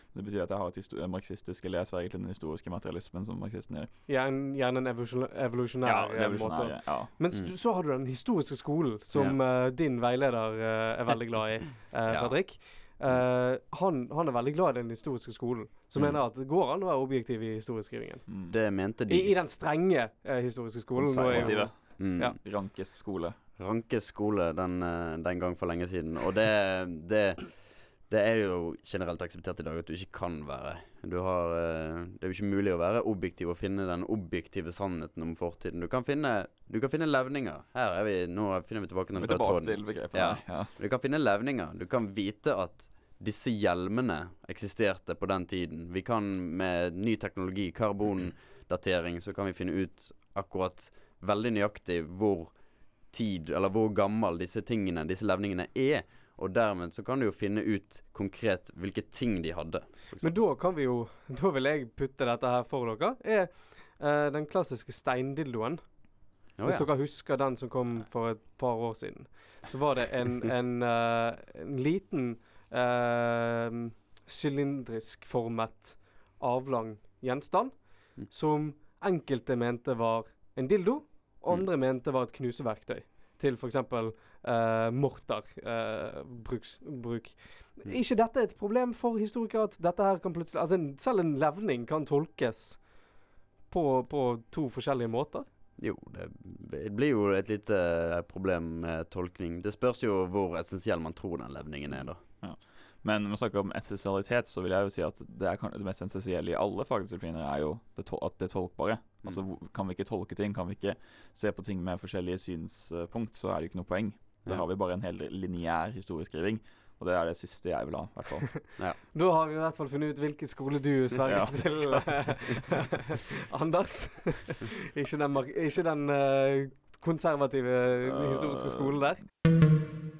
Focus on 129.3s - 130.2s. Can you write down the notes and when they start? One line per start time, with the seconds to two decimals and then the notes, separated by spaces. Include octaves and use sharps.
129.45 E3
129.62 D#3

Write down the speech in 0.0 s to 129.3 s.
Det betyr at jeg har et marxistisk Eller jeg sverger til den historiske materialismen som marxisten gjør. Gjerne, gjerne en evolusjon- evolusjonær Ja, eh, måte. Ja. Men Mm. så har du den historiske skolen, som uh, din veileder eh, er veldig glad i, eh, Ja. Fredrik. Eh, han, han er veldig glad i den historiske skolen, som Mm. mener at det går an å være objektiv i historieskrivingen. Mm. Det mente de. I, I den strenge uh, historiske skolen. Nå er Konservative. Mm. Ja. Rankes skole. Rankes skole den, eh, den gang for lenge siden. Og det, det, det er jo generelt akseptert i dag at du ikke kan være. Du har, eh, det er jo ikke mulig å være objektiv og finne den objektive sannheten om fortiden. Du kan finne, du kan finne levninger. Her er vi, nå finner vi tilbake Vi tilbake til. Ja. Du kan finne levninger. Du kan vite at disse hjelmene eksisterte på den tiden. Vi kan med ny teknologi, karbondatering, så kan vi finne ut akkurat veldig nøyaktig hvor tid, eller hvor gammel disse tingene, disse levningene er. Og dermed så kan du jo finne ut konkret hvilke ting de hadde. Men da kan vi jo Da vil jeg putte dette her for dere. Er eh, den klassiske steindildoen. Oh, Hvis ja. dere husker den som kom for et par år siden, så var det en, en, uh, en liten eh, sylindrisk formet avlang gjenstand Mm. som enkelte mente var en dildo, andre Mm. andre mente var et knuseverktøy. Til f.eks. Uh, morterbruk. eh, bruk. Mm. ikke dette et problem for historikere at dette her kan plutselig Altså en, selv en levning kan tolkes på, på to forskjellige måter. Jo, det, det blir jo et lite eh, problem med tolkning. Det spørs jo hvor essensiell man tror den levningen er, da. Men når man snakker om essensialitet, så vil jeg jo si at det, er, det mest essensielle i alle fagdisipliner er jo det, at det er tolkbare. Altså, Kan vi ikke tolke ting, kan vi ikke se på ting med forskjellige synspunkt, så er det jo ikke noe poeng. Da Ja. har vi bare en hel lineær historieskriving, og det er det siste jeg vil ha. i hvert fall. Da har vi i hvert fall funnet ut hvilken skole du sverger Ja. til, eh, Anders. ikke den, ikke den eh, konservative historiske skolen der.